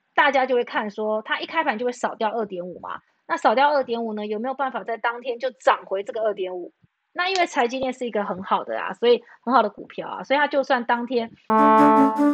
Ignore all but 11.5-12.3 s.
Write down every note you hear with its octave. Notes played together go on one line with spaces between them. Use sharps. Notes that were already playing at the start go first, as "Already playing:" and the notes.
Already playing: A3
D4
D4
C#4
D4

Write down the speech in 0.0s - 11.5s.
大家就会看说，它一开盘就会扫掉二点五嘛，那扫掉二点五呢，有没有办法在当天就涨回这个二点五？那因为台积电是一个很好的啊，所以很好的股票啊，所以它就算当天